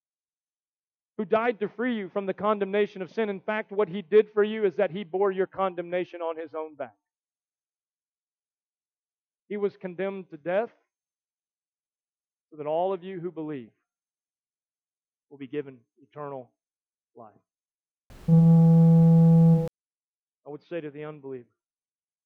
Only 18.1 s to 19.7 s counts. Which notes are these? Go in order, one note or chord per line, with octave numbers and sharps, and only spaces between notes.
E3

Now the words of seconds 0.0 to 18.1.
who died to free you from the condemnation of sin. In fact, what he did for you is that he bore your condemnation on his own back. He was condemned to death so that all of you who believe will be given eternal life.